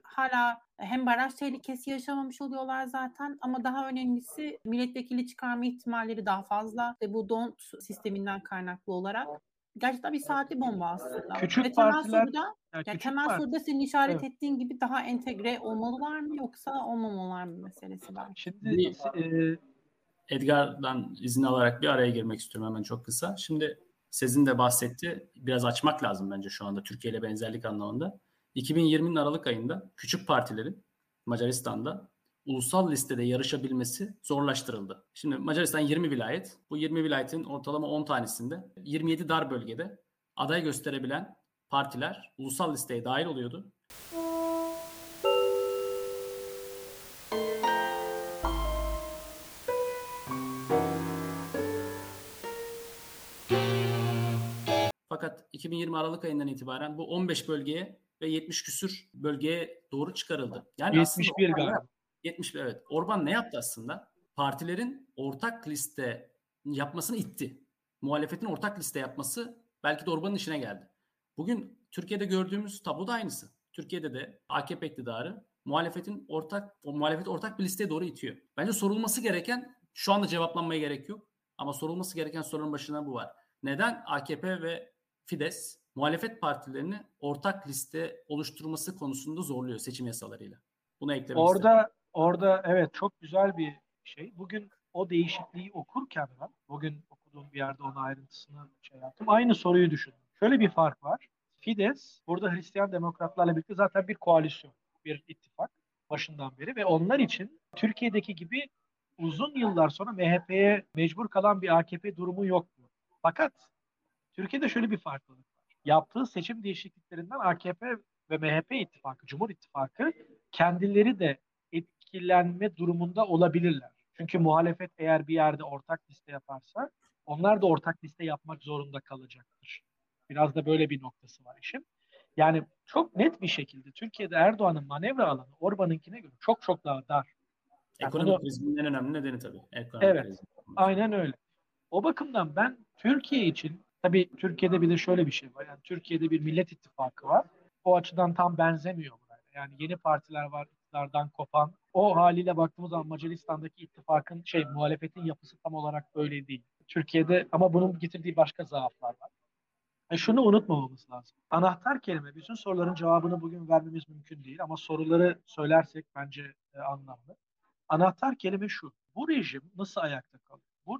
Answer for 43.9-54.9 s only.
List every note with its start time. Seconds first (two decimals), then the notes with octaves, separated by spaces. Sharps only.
44.13 E4
45.24 G4 B4 C#5 A5 E6 F7
47.32 D#3 A3 C6
47.63 F3 G5 A#5
48.43 G#1 E4 C6
48.65 D#4
49.68 B4
50.27 C3 C#6
50.69 F#2 E3 D#4 F#4 A#4 F#5
51.54 G2 A4 C#5
52.44 A#4
53.50 A#2 F#4 G4 C5
54.68 G#2 E4 G#4 D5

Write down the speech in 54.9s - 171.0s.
Fakat 2020 Aralık ayından itibaren bu 15 bölgeye ve 70 küsür bölgeye doğru çıkarıldı. Yani 71 galiba. 71 evet. Orban ne yaptı aslında? Partilerin ortak liste yapmasını itti. Muhalefetin ortak liste yapması belki de Orban'ın işine geldi. Bugün Türkiye'de gördüğümüz tablo da aynısı. Türkiye'de de AKP iktidarı muhalefetin ortak o muhalefet ortak bir listeye doğru itiyor. Bence sorulması gereken şu anda cevaplanmaya gerek yok. Ama sorulması gereken sorunun başında bu var. Neden AKP ve Fides muhalefet partilerini ortak liste oluşturması konusunda zorluyor seçim yasalarıyla? Bunu eklemek Orada istedim. orada evet çok güzel bir şey. Bugün o değişikliği okurken ben bugün okuduğum bir yerde onun ayrıntısını şey yaptım. Aynı soruyu düşündüm. Şöyle bir fark var. Fides burada Hristiyan demokratlarla birlikte zaten bir koalisyon, bir ittifak başından beri ve onlar için Türkiye'deki gibi uzun yıllar sonra MHP'ye mecbur kalan bir AKP durumu yoktu. Fakat Türkiye'de şöyle bir farklılık var. Yaptığı seçim değişikliklerinden AKP ve MHP ittifakı, Cumhur İttifakı kendileri de etkilenme durumunda olabilirler. Çünkü muhalefet eğer bir yerde ortak liste yaparsa onlar da ortak liste yapmak zorunda kalacaktır. Biraz da böyle bir noktası var işin. Yani çok net bir şekilde Türkiye'de Erdoğan'ın manevra alanı Orban'ınkine göre çok çok daha dar. Yani Ekonomik bunu, krizin en önemli nedeni tabii. Ekonomik evet. Krizin. Aynen öyle. O bakımdan ben Türkiye için tabii Türkiye'de bir de şöyle bir şey var. Yani Türkiye'de bir millet ittifakı var. O açıdan tam benzemiyor buraya. Yani yeni partiler var iktidardan kopan. O haliyle baktığımız zaman Macaristan'daki ittifakın şey muhalefetin yapısı tam olarak öyle değil. Türkiye'de ama bunun getirdiği başka zaaflar var. E şunu unutmamamız lazım. Anahtar kelime bütün soruların cevabını bugün vermemiz mümkün değil ama soruları söylersek bence e, anlamlı. Anahtar kelime şu. Bu rejim nasıl ayakta kalıyor? Bu